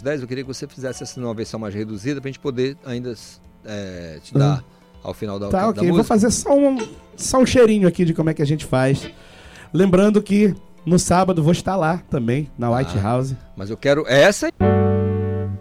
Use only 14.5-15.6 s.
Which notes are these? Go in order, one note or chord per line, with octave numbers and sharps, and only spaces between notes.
G2 A3 D4 F#4